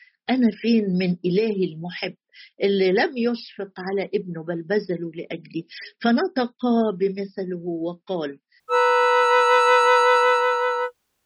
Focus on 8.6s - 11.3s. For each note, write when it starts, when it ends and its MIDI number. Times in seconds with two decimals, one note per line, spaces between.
8.69 10.83 71
8.69 10.83 82
8.69 10.83 88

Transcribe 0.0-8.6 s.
أنا فين من إلهي المحب اللي لم يشفق على ابنه بل بذله لأجلي؟ فنطق بمثله وقال